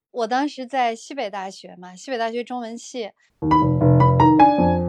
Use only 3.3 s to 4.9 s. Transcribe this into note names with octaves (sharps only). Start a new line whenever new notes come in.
D#2
B5
F1
F1
F1 B5
D#3 A#5
D4 G#5
F2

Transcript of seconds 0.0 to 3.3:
我当时在西北大学嘛，西北大学中文系，